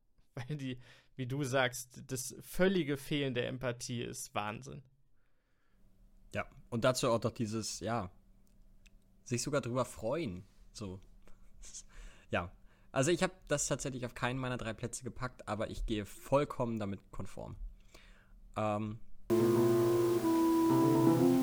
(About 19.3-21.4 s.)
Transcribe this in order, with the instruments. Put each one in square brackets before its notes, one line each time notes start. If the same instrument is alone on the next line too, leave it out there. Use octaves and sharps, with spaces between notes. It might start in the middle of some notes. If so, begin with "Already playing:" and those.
Already playing: [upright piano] A2 [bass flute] F4
[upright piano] B2
B2
[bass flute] E4
[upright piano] C3
D3
C3
E3
[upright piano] F3 [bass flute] C4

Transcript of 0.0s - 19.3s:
Weil die, wie du sagst, das völlige Fehlen der Empathie ist Wahnsinn. Ja, und dazu auch doch dieses, ja, sich sogar drüber freuen. So. Ja. Also ich habe das tatsächlich auf keinen meiner drei Plätze gepackt, aber ich gehe vollkommen damit konform. Ähm,